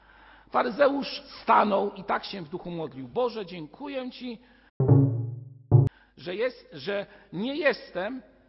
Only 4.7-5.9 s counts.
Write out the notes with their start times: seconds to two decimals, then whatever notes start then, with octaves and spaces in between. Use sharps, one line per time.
4.80 C3
4.88 A#2 C#3
5.72 A#2 C#3